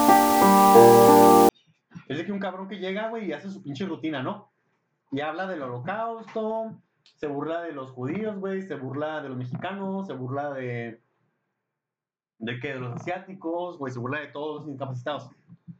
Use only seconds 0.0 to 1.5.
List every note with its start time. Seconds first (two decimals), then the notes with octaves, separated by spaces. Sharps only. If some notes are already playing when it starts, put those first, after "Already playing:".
Already playing: A#3 D4
0.08 G4
0.41 G3
0.75 A#2
1.08 D4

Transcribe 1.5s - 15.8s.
Es de que un cabrón que llega, güey, y hace su pinche rutina, ¿no? Y habla del holocausto, se burla de los judíos, güey, se burla de los mexicanos, se burla de... ¿De qué? De los asiáticos, güey, se burla de todos los incapacitados.